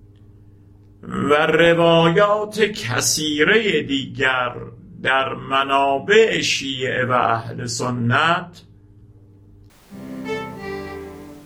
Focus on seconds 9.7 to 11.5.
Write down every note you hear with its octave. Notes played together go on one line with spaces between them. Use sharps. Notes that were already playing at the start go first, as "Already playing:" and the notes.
E2 C3 G3
A4
E2 D3 G3 G4